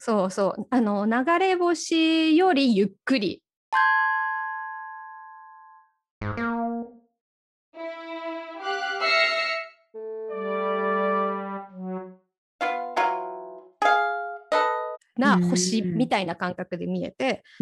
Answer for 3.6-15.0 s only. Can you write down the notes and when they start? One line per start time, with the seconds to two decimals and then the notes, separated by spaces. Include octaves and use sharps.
3.73 A5 C6 G6 G#6
6.21 G#2
6.37 A#3
7.77 E4
8.61 G4 F5 F#6
9.02 E5 E6 F6 A#6 C7 C#7
9.95 A3
10.32 G3 D5
11.71 F#3
12.61 B3 F4 F5
12.96 E3 F#3 F4
13.82 G#4 F5
14.52 A4 B4 D#5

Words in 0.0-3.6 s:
そうそう、あの、流れ星よりゆっくり